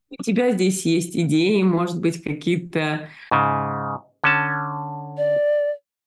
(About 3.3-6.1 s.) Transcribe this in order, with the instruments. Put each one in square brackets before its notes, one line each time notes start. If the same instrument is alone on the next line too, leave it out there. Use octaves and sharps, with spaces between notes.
[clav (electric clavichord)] G#2 C#3
D3 C#4 A5
[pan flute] D5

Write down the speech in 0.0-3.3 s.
У тебя здесь есть идеи, может быть, какие-то